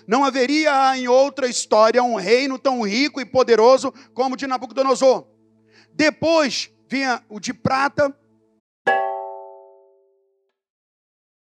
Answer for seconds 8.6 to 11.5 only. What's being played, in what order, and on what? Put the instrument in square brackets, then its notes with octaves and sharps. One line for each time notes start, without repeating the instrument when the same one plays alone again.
[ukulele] G4 C#5 E5 A5